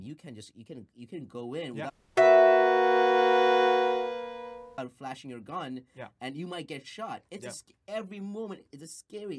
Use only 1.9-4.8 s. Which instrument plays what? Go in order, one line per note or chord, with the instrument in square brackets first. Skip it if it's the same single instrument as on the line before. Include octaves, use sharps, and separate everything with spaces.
[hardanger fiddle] A#3 B4 [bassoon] F#4 [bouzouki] E5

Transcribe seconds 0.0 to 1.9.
You can just you can you can go in Yeah.